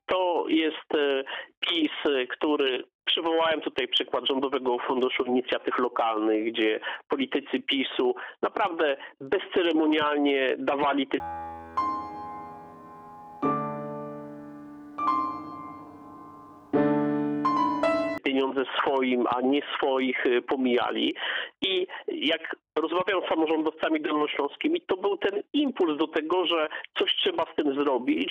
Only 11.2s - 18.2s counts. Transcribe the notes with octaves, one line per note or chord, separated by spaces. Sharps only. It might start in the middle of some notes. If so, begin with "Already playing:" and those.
Already playing: E2
C6
D3 A3 D4 D6
D6
C6
D3 A3 D4
C6
B5
E5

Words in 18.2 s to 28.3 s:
pieniądze swoim, a nie swoich e, pomijali. I jak rozmawiam z samorządowcami dolnośląskimi, to był ten impuls do tego, że coś trzeba z tym zrobić.